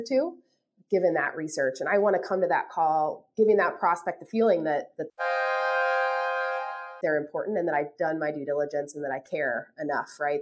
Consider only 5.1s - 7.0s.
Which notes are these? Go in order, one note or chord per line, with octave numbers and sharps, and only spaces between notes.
C5 D#5 F5 G5 G#5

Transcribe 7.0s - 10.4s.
they're important and that I've done my due diligence and that I care enough right?